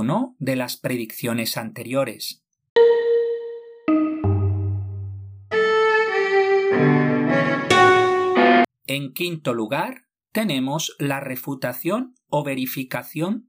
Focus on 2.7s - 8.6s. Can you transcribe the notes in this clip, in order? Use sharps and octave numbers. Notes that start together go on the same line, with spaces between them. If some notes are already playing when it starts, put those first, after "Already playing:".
A#4
D#4
G2
A4
G4
B2 D3
E3 C#4
F#4
B3 F4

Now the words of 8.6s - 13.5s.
En quinto lugar, tenemos la refutación o verificación